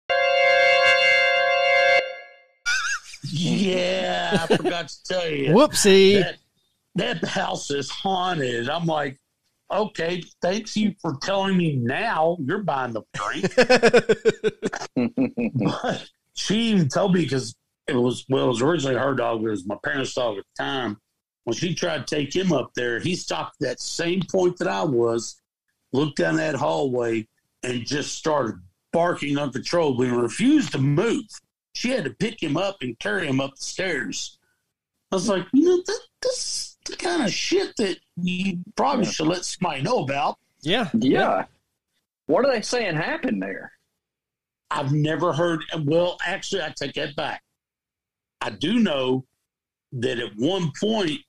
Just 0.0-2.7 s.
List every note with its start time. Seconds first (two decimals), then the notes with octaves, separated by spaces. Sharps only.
0.10 C5 C#5 F5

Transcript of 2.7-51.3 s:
yeah, I forgot to tell you. Whoopsie. That, that house is haunted. I'm like, okay, thanks you for telling me now. You're buying the drink. But she even told me because it was well, it was originally her dog, but it was my parents' dog at the time. When she tried to take him up there, he stopped at that same point that I was, looked down that hallway, and just started barking uncontrollably and refused to move. She had to pick him up and carry him up the stairs. I was like, you know, that, this is the kind of shit that you probably Yeah. should let somebody know about. yeah. yeah. What are they saying happened there? I've never heard. Well, actually, I take that back. I do know that at one point